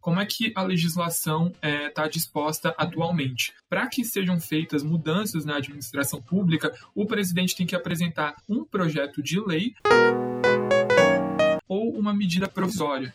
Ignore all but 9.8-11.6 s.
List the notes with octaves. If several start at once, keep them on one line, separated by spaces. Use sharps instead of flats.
G#4
B2 G#3 B3 F#4 A#4
B2 G#3 B3 F#4 B4
C#5
B4
F#2 D#3 A#3 C#4 C#5
D#5